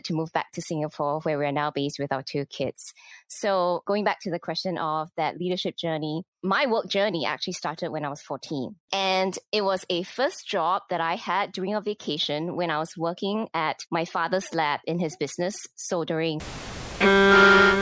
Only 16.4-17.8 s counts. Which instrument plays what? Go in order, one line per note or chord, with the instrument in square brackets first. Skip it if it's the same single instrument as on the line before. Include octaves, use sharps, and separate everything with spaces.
[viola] G3
[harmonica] F#3 G#3 F6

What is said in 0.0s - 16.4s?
to move back to Singapore, where we're now based with our two kids. So going back to the question of that leadership journey, my work journey actually started when I was 14. And it was a first job that I had during a vacation when I was working at my father's lab in his business, soldering